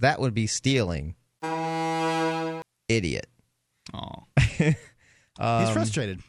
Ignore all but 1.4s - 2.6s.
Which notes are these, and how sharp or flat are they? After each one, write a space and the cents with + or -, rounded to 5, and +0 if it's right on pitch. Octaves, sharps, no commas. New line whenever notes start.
E3 -25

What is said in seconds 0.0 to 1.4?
That would be stealing.